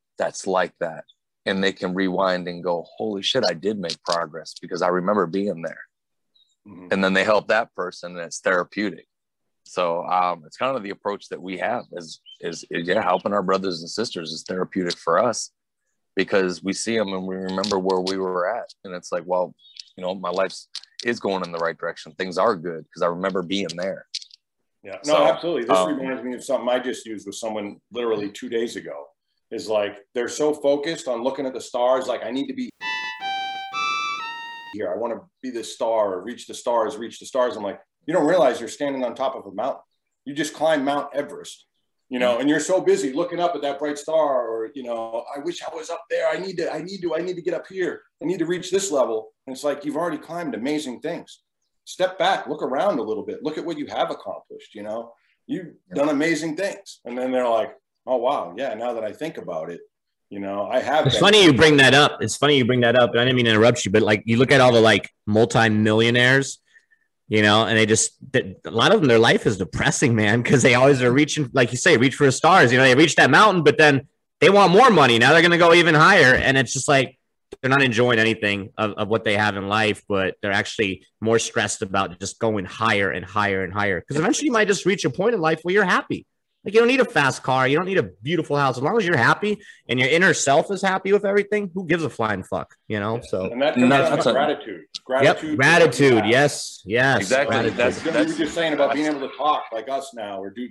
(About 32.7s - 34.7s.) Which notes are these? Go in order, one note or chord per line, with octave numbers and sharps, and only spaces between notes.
A5 B5
G5
D6 E6
A#5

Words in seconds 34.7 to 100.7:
here. I want to be this star or reach the stars, reach the stars. I'm like, you don't realize you're standing on top of a mountain. You just climbed Mount Everest, you know, and you're so busy looking up at that bright star, or you know, I wish I was up there. I need to, I need to, I need to get up here. I need to reach this level. And it's like you've already climbed amazing things. Step back, look around a little bit, look at what you have accomplished, you know you've done amazing things. And then they're like, oh, wow. Yeah. Now that I think about it, you know, I have. It's been- funny you bring that up. It's funny you bring that up. I didn't mean to interrupt you, but like you look at all the like multi-millionaires, you know, and they just a lot of them, their life is depressing, man, because they always are reaching, like you say, reach for the stars. You know, they reach that mountain, but then they want more money. Now they're gonna go even higher. And it's just like they're not enjoying anything of, of what they have in life, but they're actually more stressed about just going higher and higher and higher. Because eventually you might just reach a point in life where you're happy. Like you don't need a fast car, you don't need a beautiful house. As long as you're happy and your inner self is happy with everything, who gives a flying fuck? You know? So And that comes That's- down that's to a- gratitude. Yep, Gratitude. gratitude. Yes, yes. Exactly. gratitude. That's- You were just saying about being able to talk like us now or do